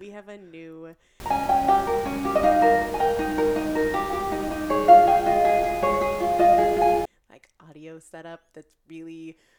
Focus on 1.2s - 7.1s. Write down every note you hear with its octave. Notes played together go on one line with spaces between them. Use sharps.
A#5
C#4 G#5
C#4 G5
G4 G5
A#4
C#4
G4
D#5
D#4 F5
A#4
A#4
G#5
A#4 G5
D#4
A#4
D#4
A#4
G4
G4
D#4
D#4
G#4 C#5
F4 F5
G#4 G5
F4 D#5
G#4
G#4
G#4 C#5
G#4
F4
F4 D#5
G#4
F4
G#5